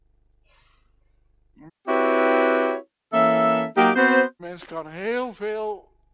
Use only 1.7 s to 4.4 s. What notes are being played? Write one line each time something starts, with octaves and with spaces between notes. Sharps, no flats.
C4 E4 F#4 G4 B4 C#5
E3 A#3 C#4 A4 E5
F#3 A#3 D#4 G4
B3 C4 F#4 C5